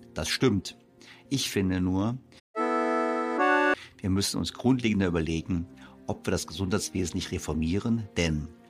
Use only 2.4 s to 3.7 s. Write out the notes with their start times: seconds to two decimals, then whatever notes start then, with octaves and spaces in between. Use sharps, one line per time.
2.56 B3 E4 A4 E5
3.37 D4 F#4 C#5 F#5 A5